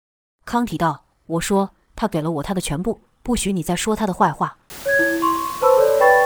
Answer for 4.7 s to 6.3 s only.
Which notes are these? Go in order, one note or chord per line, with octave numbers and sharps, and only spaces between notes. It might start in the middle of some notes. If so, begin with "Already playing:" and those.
C#5 G#6
E4
C6 C#6
B4 C5 A5 B5 E6
A4 C#5 D5
B4 D5 G5 B5 C#6 A6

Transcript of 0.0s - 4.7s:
康体道：“我说她给了我她的全部，不许你再说她的坏话。